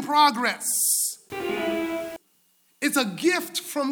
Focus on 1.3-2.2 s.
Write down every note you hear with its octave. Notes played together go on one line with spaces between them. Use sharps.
G4
F4
G#3
E4